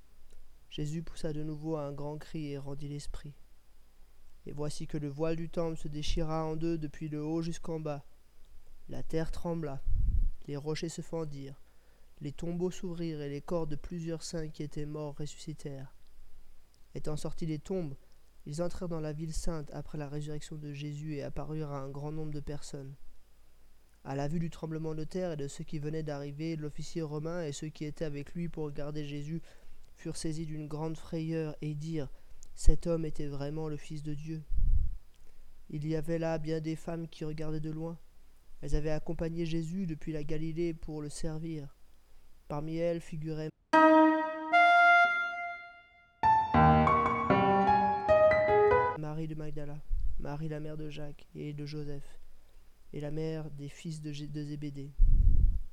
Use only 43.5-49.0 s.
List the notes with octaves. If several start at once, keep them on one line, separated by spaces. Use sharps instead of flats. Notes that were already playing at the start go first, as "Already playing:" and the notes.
D#4
F5
A5
D#2
C#6
C#6
G3
G#5
D#5
B6
G#4
B4